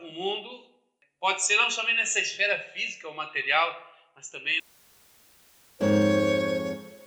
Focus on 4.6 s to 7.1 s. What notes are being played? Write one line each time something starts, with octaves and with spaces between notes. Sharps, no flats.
F2 G#2 A#3 C5 C#5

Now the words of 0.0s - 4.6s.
com o mundo pode ser não somente nessa esfera física ou material, mas também